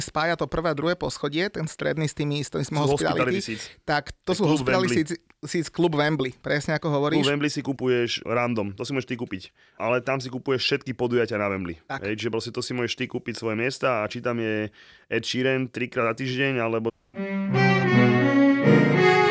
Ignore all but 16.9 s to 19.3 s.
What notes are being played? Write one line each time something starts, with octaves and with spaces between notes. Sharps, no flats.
G3
C3 F#3 G4
B2 G#3 F#4
C#4
B2 D3 F3 G#3 A#4
F#4 G#4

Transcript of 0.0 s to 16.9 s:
spája to prvé a druhé poschodie, ten stredný s tými, s tými hospitality, tak to sú hospitality seats klub Wembley, presne ako hovoríš. Klub Wembley si kupuješ random, to si môžeš ty kúpiť, ale tam si kupuješ všetky podujatia na Wembley. Tak. Hej, čiže proste to si môžeš ty kúpiť svoje miesta a či tam je Ed Sheeran trikrát za týždeň, alebo